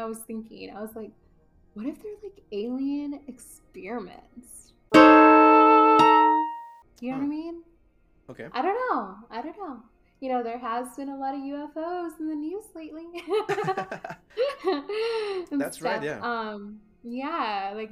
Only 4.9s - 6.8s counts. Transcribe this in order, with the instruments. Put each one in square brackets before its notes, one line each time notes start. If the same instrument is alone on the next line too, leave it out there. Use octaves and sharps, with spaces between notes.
[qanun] D#4 C5 C#5 [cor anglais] A4
[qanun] A#5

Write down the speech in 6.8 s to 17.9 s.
You know Huh. what I mean? Okay. I don't know. I don't know. You know, there has been a lot of UFOs in the news lately. That's right, yeah. Um, yeah, like